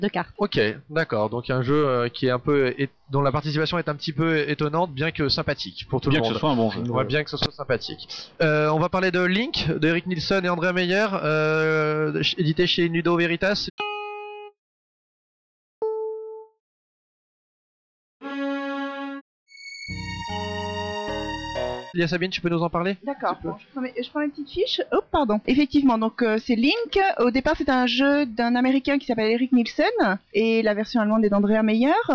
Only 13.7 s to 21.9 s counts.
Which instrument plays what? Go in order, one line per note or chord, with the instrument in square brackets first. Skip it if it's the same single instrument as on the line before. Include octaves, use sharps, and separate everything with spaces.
[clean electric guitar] G#4
[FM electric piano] A4
[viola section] C#4
[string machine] C#7
[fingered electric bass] A#1 F#2 D#3 [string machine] A#5
[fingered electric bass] F#2 [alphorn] G#3 [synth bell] G#5 F#7
[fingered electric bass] D#1 [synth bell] D#4 C#5
[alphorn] B2 [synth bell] C#5 D#5 E5